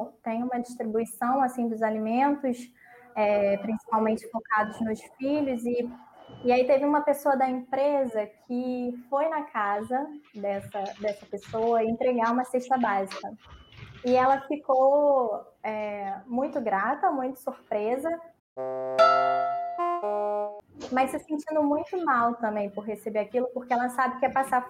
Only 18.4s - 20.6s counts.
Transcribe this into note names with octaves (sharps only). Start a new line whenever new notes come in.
C3
E5 F5 A5
F4
G#3